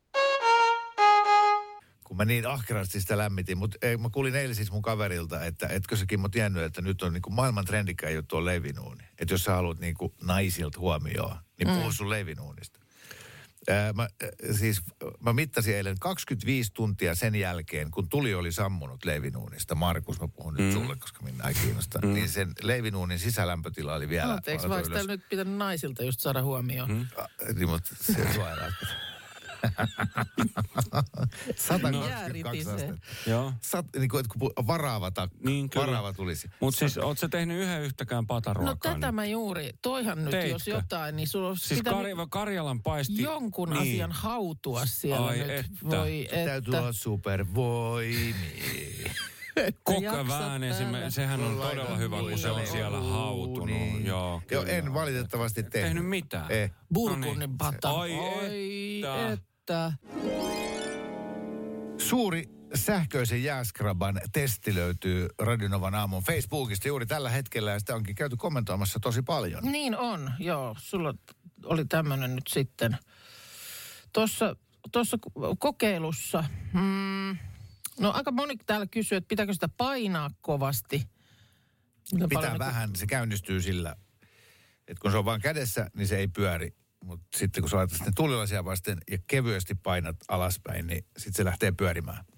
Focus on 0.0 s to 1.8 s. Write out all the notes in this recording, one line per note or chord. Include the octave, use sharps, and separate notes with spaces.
C#5
A#4
G#4
G#4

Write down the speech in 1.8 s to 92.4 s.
kun mä niin ahkerasti sitä lämmitin. Mutta mä kuulin eilen siis mun kaverilta, että etkö sä Kimmo tiennyt, että nyt on niin kuin maailman trendikkäin juttu on leivinuuni. Että jos sä haluat niin kuin naisilta huomioon, niin puhu sun leivinuunista. Ää, mä, siis, mä mittasin eilen 25 tuntia sen jälkeen, kun tuli oli sammunut leivinuunista. Markus, mä puhun nyt sulle, koska minä ei kiinnosta. Niin sen leivinuunin sisälämpötila oli vielä... Anteeksi, vaikka täällä nyt pitänyt naisilta just saada huomioon? Mm. Ah, Niin, mutta se ratkota. 122 Jääritisee. astetta. Joo. Sat, niin kuin, että kun varaava, ta, Niin, kyllä. varaava tulisi. Mutta siis, oot sä tehnyt yhden yhtäkään No pataruokaa? tätä mä juuri, toihan nyt Teitkö? jos jotain, niin sulla olisi Siis Kar- Karjalan paisti... jonkun niin. asian hautua siellä Ai nyt. että. Voi Täytyy että. olla supervoimi. Koko jaksat vään täällä. esimerkiksi, sehän on Laitan todella hyvä, kun se on niin. siellä hautunut. Niin. Joo, Joo, en valitettavasti tehnyt. tehnyt mitään. Eh. Burgundin No niin. pata. Ai Oi että. Että. Suuri sähköisen jääskraban testi löytyy Radionovan aamun Facebookista juuri tällä hetkellä ja sitä onkin käyty kommentoimassa tosi paljon. Niin on, joo. Sulla oli tämmöinen nyt sitten. Tuossa tuossa kokeilussa, mm, no aika moni täällä kysyy, että pitääkö sitä painaa kovasti. Miten Pitää paljon niin vähän, se käynnistyy sillä, että kun se on vaan kädessä, niin se ei pyöri. Mutta sitten kun sä laitat sinne tulilasia vasten ja kevyesti painat alaspäin, niin sitten se lähtee pyörimään.